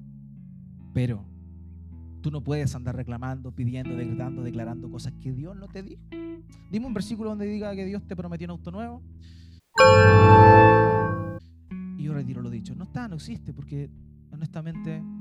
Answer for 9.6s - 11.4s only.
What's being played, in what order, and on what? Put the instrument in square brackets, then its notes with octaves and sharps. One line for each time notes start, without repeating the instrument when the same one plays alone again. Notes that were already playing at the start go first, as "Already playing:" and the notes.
[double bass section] A1 G2 E3 [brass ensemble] A4 A5 [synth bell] C5 C#6 G6